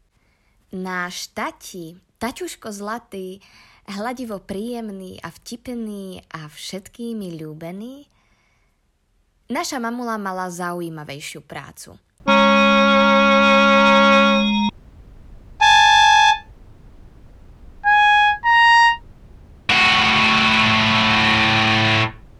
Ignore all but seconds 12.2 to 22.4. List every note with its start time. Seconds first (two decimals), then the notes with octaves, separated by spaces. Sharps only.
12.28 G#3 C#4 A#5
15.61 G#5 A5
17.86 G#5
18.45 A#5
19.69 A2 F#4